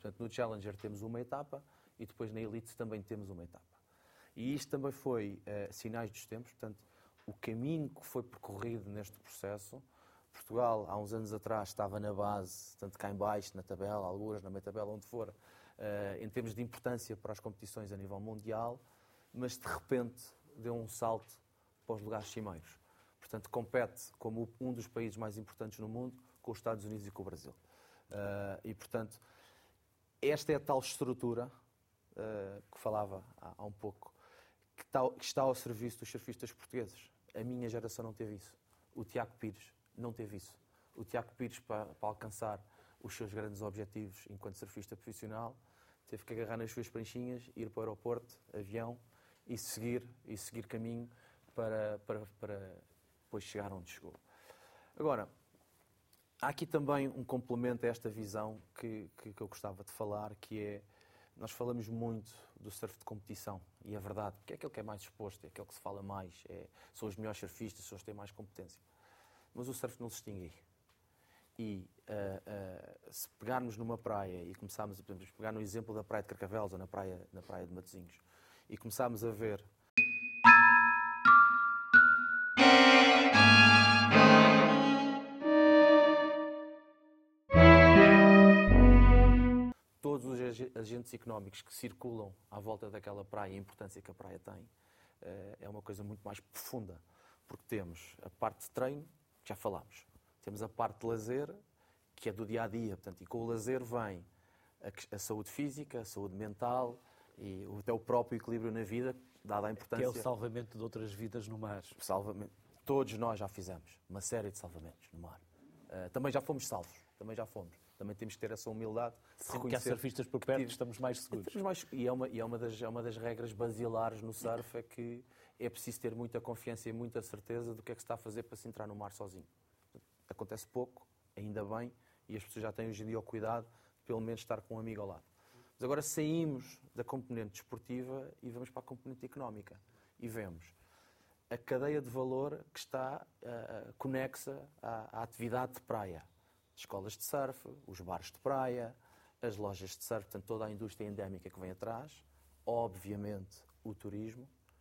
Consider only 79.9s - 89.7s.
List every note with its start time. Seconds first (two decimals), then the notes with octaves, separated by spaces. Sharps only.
79.97 D#7
80.44 A#5 B5 E6 G#6 A6 D#7
81.25 D6 F6
81.94 F6 F#6
82.57 C4 C#4 A#4 D5 E5 F#5
83.32 G#2 A3 A#3 G#5 D6 F6
84.11 D#3 G#3 A3 C4 C#4
84.65 C#4
85.44 D#4 D5
87.54 E2 E4 C#5
87.96 G3 D#5
88.68 F#1 B3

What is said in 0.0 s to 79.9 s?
Portanto, no Challenger temos uma etapa e depois na elite também temos uma etapa. E isto também foi uh, sinais dos tempos, portanto, o caminho que foi percorrido neste processo. Portugal, há uns anos atrás, estava na base, tanto cá em baixo, na tabela, algumas, na meia tabela, onde for, eh, em termos de importância para as competições a nível mundial, mas de repente deu um salto para os lugares cimeiros. Portanto, compete como um dos países mais importantes no mundo com os Estados Unidos e com o Brasil. Eh, e, portanto, esta é a tal estrutura eh, que falava há um pouco, que que está ao serviço dos surfistas portugueses. A minha geração não teve isso. O Tiago Pires não teve isso. o Tiago Pires, para, para alcançar os seus grandes objetivos enquanto surfista profissional, teve que agarrar nas suas pranchinhas, ir para o aeroporto, avião e seguir, e seguir caminho para, para, para depois chegar onde chegou. Agora, há aqui também um complemento a esta visão que, que, que eu gostava de falar, que é nós falamos muito do surf de competição e é verdade, porque é aquele que é mais exposto, é aquele que se fala mais, é, são os melhores surfistas, são os que têm mais competência. Mas o surf não se extingue. E uh, uh, se pegarmos numa praia e começarmos a pegar no exemplo da praia de Carcavelos ou na praia, na praia de Matosinhos e começarmos a ver